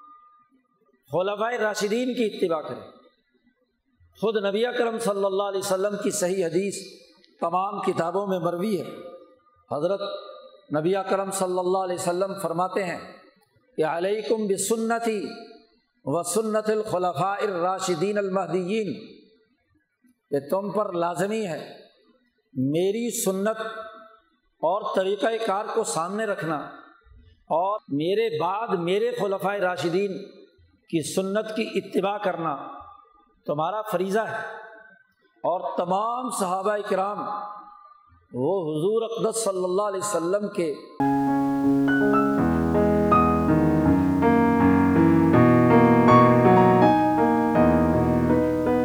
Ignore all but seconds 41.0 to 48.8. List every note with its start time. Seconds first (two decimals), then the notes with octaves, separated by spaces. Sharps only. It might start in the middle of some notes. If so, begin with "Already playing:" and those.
Already playing: C#3 G#5
41.27 C#4
41.64 C#3
41.88 F#6
42.01 G#3
42.13 E6
42.38 E2
42.74 G#3
43.12 E2 D#6
43.48 D#3
43.85 F#2
44.22 A#3
44.60 F#2
44.96 E3
45.33 B2
45.70 A#3
46.08 B2 C#6
46.45 F#3
46.56 A#5
46.82 D#4 G#5
47.18 A#3
47.55 E2 D#5
47.93 B2
48.29 D#4 B4
48.66 B3 B4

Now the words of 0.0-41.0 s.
خلفۂ راشدین کی اتباع کرے۔ خود نبی کرم صلی اللہ علیہ وسلم کی صحیح حدیث تمام کتابوں میں مروی ہے۔ حضرت نبی کرم صلی اللہ علیہ وسلم فرماتے ہیں کہ علیکم بسنتی و سنت الخلفاء الراشدین المحدین کہ تم پر لازمی ہے میری سنت اور طریقۂ کار کو سامنے رکھنا اور میرے بعد میرے خلفۂ راشدین کی سنت کی اتباع کرنا تمہارا فریضہ ہے اور تمام صحابہ کرام وہ حضور اقدس صلی اللہ علیہ وسلم کے